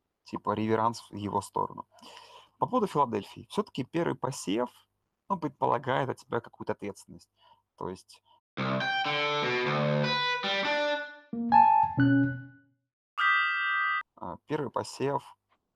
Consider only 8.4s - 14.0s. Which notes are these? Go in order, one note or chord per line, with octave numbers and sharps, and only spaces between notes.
C2
G5
D3
B2
D2
B4
G3
D4
A#3
G#5 A5
B2 C#4 F#6
D6 D#6 F6 G6 B6